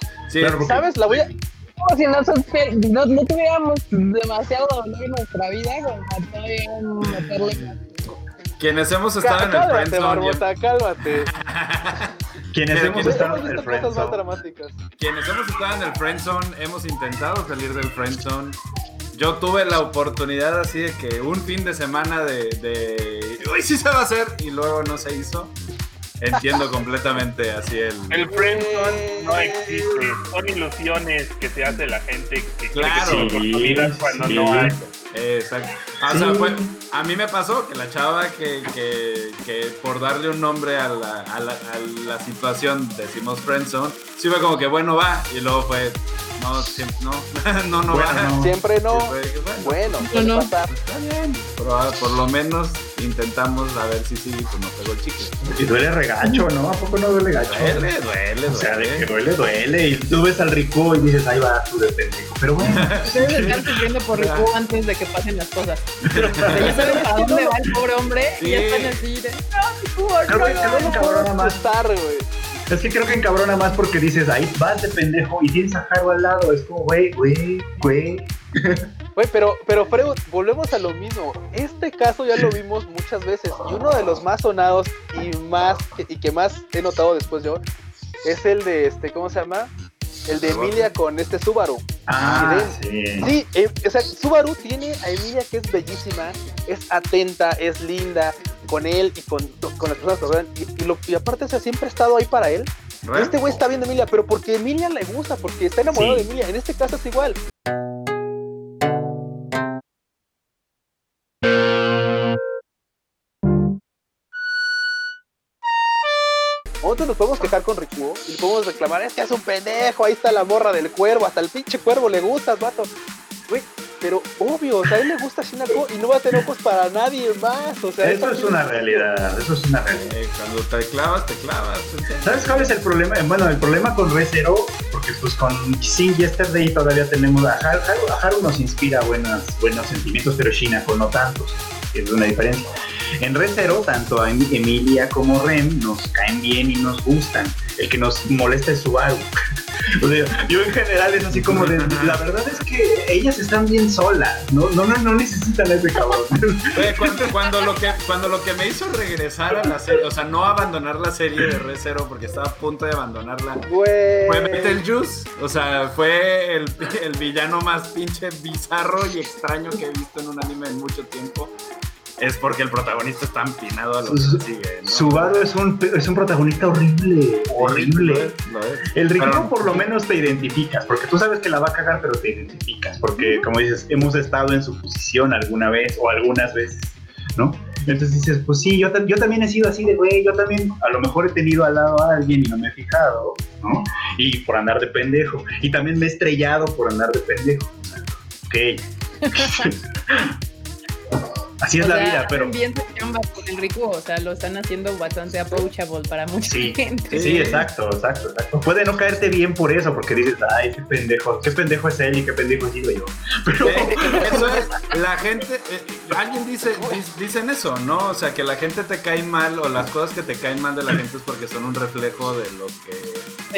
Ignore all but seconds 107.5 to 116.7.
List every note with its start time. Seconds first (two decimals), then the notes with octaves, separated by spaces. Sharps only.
107.66 B2
108.07 G#4
108.81 B2 D3 F#5
109.52 C3 C4
111.43 A#2 A#4 C5
113.43 D#2 D3 G3 F4
114.35 F#6
115.64 A#5
116.03 D5